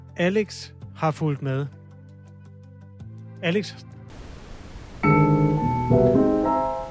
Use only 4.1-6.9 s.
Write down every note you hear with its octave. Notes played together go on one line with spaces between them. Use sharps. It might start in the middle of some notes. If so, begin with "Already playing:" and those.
G#1 D3 G#3 A5 E6 C#7
E1 A5
E1 C2 B3 F#4 E5
G#3 C4 D#4
C5 E5 G#5 A#5 E6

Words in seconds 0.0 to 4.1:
Alex har fulgt med. Alex,